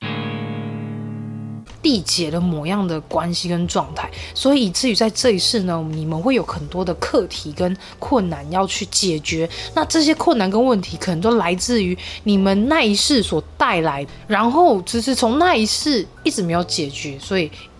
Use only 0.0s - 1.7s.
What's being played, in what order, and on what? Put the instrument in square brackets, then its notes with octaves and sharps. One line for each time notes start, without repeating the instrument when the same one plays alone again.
[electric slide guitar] A2 D3 G#3 A#3